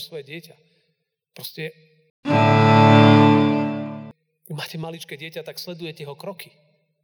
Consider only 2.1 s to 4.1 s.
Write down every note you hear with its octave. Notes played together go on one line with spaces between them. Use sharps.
A2 D3 D4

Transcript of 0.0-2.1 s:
svoje dieťa. Proste